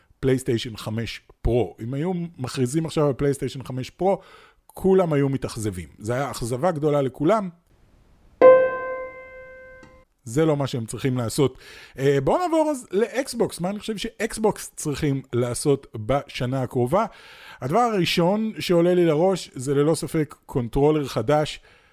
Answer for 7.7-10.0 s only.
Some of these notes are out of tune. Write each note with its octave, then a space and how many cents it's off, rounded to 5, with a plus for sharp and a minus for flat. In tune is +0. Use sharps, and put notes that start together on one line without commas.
C5 -20